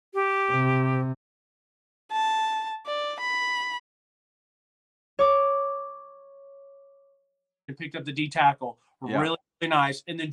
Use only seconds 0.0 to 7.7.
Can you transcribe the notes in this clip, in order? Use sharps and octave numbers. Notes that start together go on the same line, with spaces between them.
G4
C3
A5
D5
B5
C#5 D6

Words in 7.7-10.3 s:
and picked up the D tackle. Yeah. Really, really nice. And then